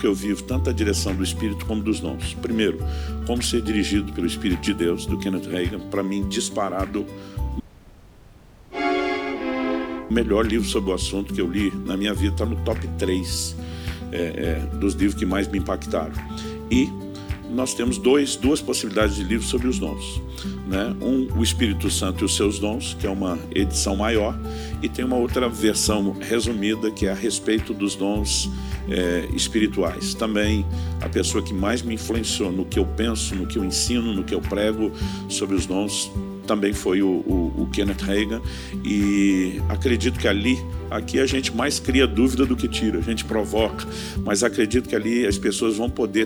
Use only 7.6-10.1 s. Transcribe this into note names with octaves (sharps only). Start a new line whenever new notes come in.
C#4 D4 F#4 G#4 F5 C#6
C4 E4 F#4 G#4